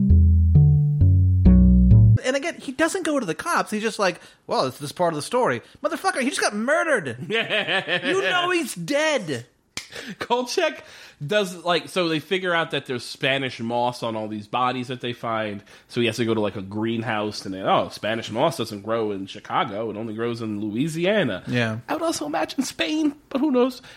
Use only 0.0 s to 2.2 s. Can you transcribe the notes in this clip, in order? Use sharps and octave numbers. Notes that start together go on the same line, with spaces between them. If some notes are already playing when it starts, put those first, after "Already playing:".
Already playing: C3 G3
E2
D3
F#2
B1 F#3
A2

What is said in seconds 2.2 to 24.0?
And again, he doesn't go to the cops. He's just like, "Well, it's this part of the story, motherfucker. He just got murdered. you know he's dead." Kolchak does like so they figure out that there's Spanish moss on all these bodies that they find, so he has to go to like a greenhouse and then oh Spanish moss doesn't grow in Chicago, it only grows in Louisiana. Yeah. I would also imagine Spain, but who knows?